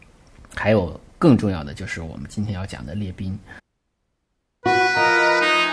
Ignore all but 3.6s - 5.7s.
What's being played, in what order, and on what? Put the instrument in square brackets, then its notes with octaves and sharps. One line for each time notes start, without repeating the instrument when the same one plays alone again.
[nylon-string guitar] F#4 [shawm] B4
[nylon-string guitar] F3 [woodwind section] A#4 D#5 A#5
[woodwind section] A3 F4 G#5 [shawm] D#4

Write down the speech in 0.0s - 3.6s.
还有更重要的就是我们今天要讲的列宾